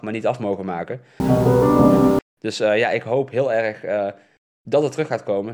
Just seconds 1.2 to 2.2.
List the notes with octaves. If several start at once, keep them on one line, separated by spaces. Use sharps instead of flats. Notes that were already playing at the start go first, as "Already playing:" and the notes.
Already playing: C2
B2
B3
D4
C2
C3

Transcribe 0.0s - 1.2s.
maar niet af mogen maken.